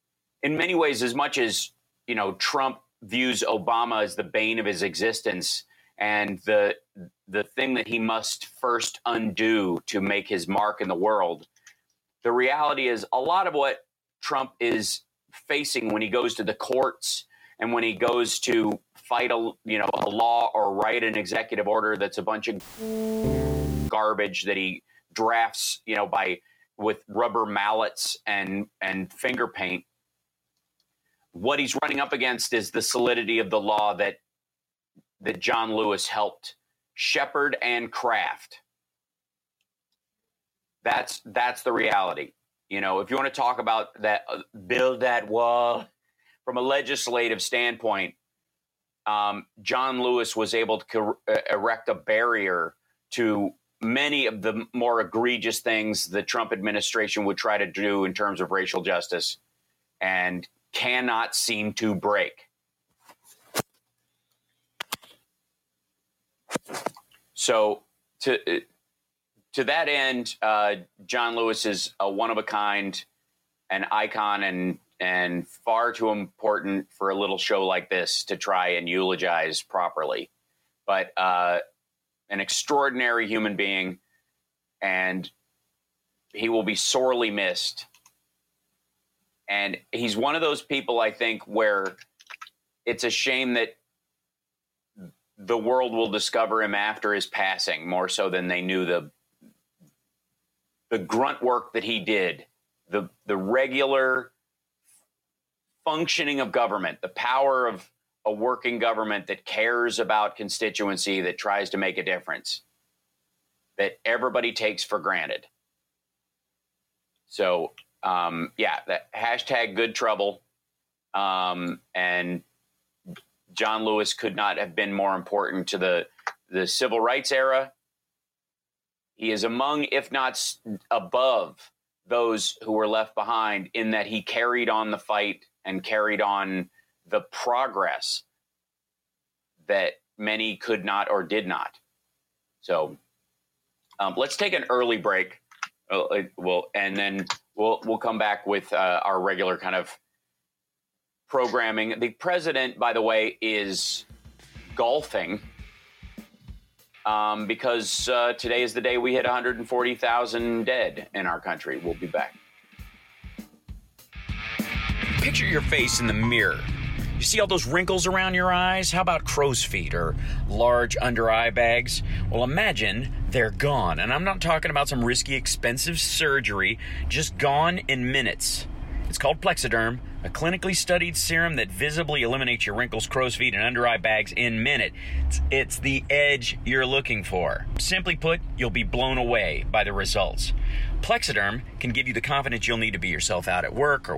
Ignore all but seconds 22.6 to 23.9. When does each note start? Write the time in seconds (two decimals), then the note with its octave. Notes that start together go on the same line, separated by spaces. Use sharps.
22.79 A3
23.24 D2 C3